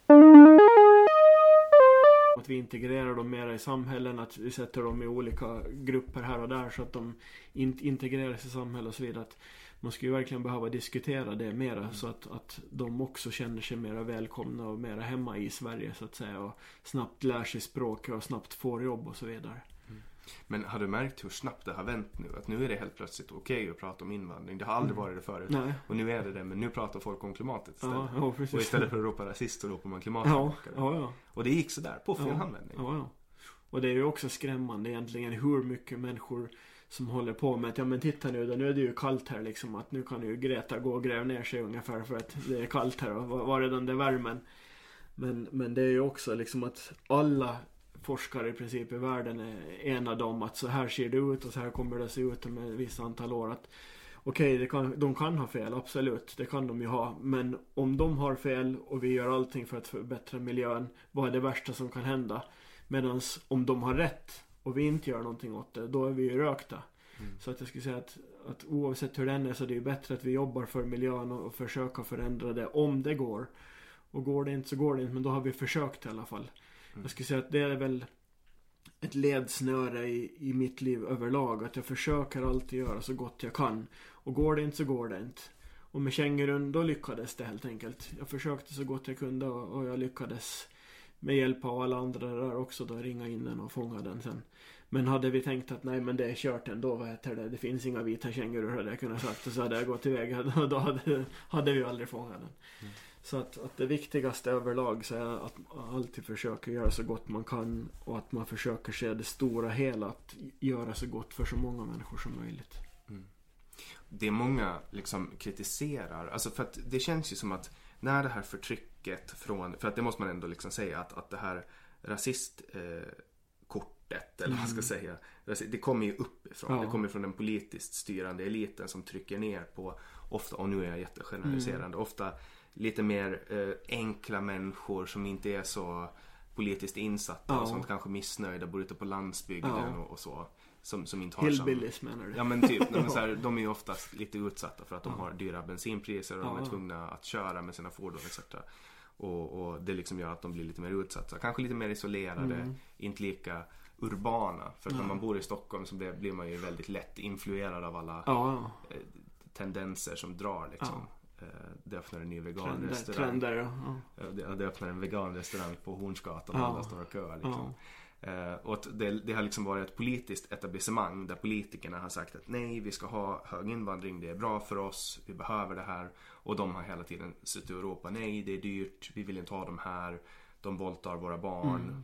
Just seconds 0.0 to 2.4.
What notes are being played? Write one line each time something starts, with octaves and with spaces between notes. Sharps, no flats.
D4
D#4
D4
D#4
G#4
A#4
G#4
D#5
D5
C5
D5